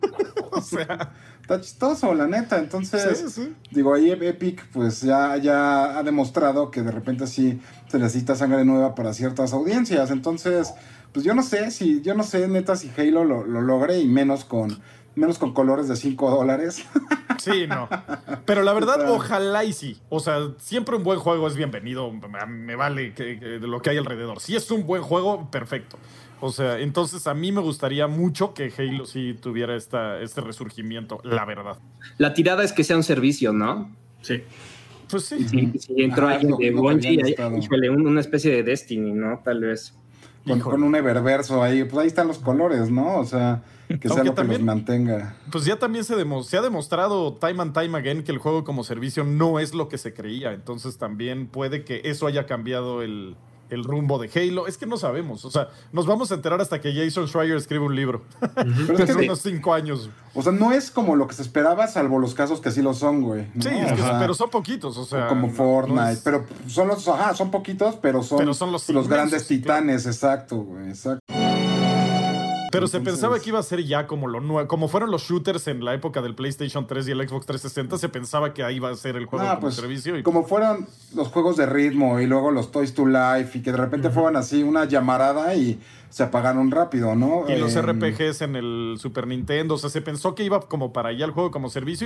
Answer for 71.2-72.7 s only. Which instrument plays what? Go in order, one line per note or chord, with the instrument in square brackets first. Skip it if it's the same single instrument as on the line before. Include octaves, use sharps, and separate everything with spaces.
[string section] C3 D#3 F#3 A3 F#5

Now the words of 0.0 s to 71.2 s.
o sea, Está chistoso, la neta. Entonces, Sí, sí. digo, ahí Epic, pues ya, ya ha demostrado que de repente sí se necesita sangre nueva para ciertas audiencias. Entonces, pues yo no sé si, yo no sé, neta, si Halo lo, lo logre y menos con, menos con colores de 5 dólares. sí, no. Pero la verdad, ojalá y sí. O sea, siempre un buen juego es bienvenido. Me- Me vale que, que de lo que hay alrededor. Si es un buen juego, perfecto. O sea, entonces a mí me gustaría mucho que Halo sí tuviera esta, este resurgimiento, la verdad. La tirada es que sea un servicio, ¿no? Sí. Pues sí. Si, si entró Ajá, alguien lo- de que Bungie, híjole, un- una especie de Destiny, ¿no? Tal vez. Con, con un eververso ahí. Pues ahí están los colores, ¿no? O sea, que sea Aunque lo que también- los mantenga. Pues ya también se, demo- se ha demostrado time and time again que el juego como servicio no es lo que se creía. Entonces también puede que eso haya cambiado el, el rumbo de Halo. Es que no sabemos. O sea, nos vamos a enterar hasta que Jason Schreier escribe un libro. Pero es que, unos cinco años. o sea, no es como lo que se esperaba, salvo los casos que sí lo son, güey. ¿no? Sí, es que- pero son poquitos. O sea, como Fortnite, no es- pero son los, ajá, son poquitos, pero son, Pero son los inmensos, grandes titanes, exacto, güey, exacto.